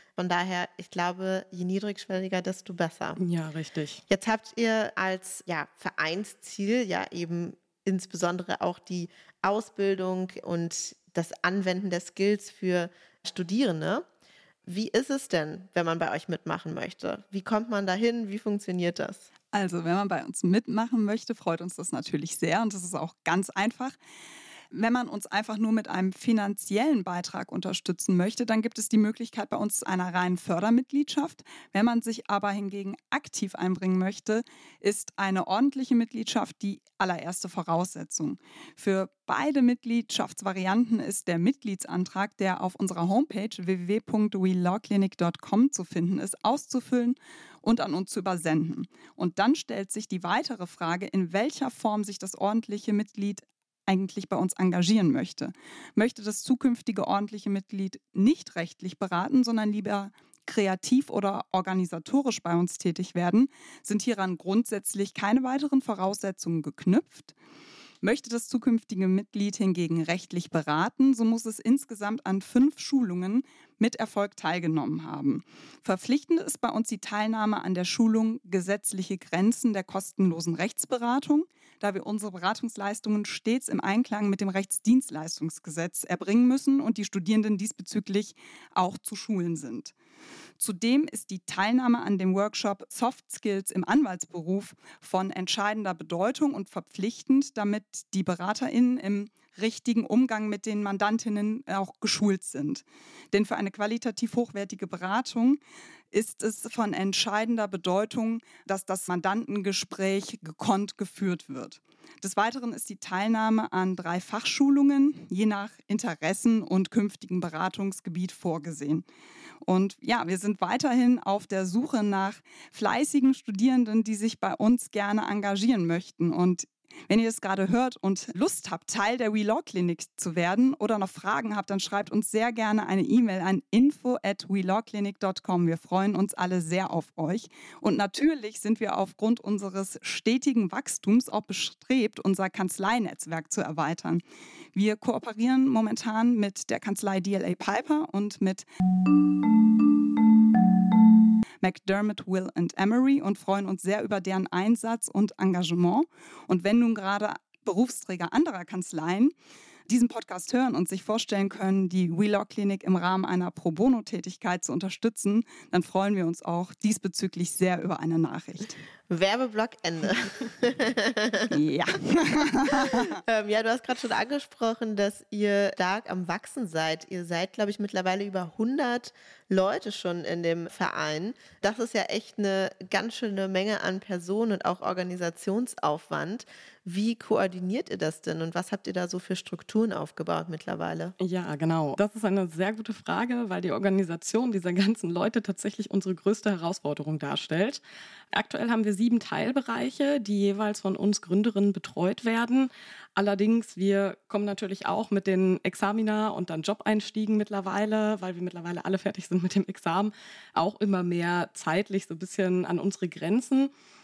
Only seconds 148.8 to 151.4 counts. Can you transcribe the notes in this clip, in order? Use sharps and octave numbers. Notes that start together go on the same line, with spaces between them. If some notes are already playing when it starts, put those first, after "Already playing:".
Already playing: F#3
D4
A3
D4
A3
F#3
A3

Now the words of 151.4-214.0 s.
McDermott, Will Emery und freuen uns sehr über deren Einsatz und Engagement. Und wenn nun gerade Berufsträger anderer Kanzleien diesen Podcast hören und sich vorstellen können, die WeLaw Klinik im Rahmen einer Pro Bono-Tätigkeit zu unterstützen, dann freuen wir uns auch diesbezüglich sehr über eine Nachricht. Werbeblock Ende. ja. ähm, ja, du hast gerade schon angesprochen, dass ihr stark am Wachsen seid. Ihr seid, glaube ich, mittlerweile über 100 Leute schon in dem Verein. Das ist ja echt eine ganz schöne Menge an Personen und auch Organisationsaufwand. Wie koordiniert ihr das denn und was habt ihr da so für Strukturen aufgebaut mittlerweile? Ja, genau. Das ist eine sehr gute Frage, weil die Organisation dieser ganzen Leute tatsächlich unsere größte Herausforderung darstellt. Aktuell haben wir sieben Teilbereiche, die jeweils von uns Gründerinnen betreut werden. Allerdings, wir kommen natürlich auch mit den Examina und dann Job-Einstiegen mittlerweile, weil wir mittlerweile alle fertig sind mit dem Examen, auch immer mehr zeitlich so ein bisschen an unsere Grenzen.